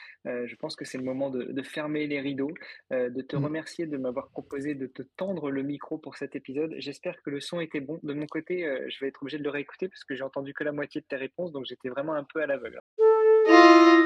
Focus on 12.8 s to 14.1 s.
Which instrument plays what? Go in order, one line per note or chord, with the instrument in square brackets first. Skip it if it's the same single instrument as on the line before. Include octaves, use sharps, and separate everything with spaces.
[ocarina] A4
[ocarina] E4 [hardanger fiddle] F4 D#5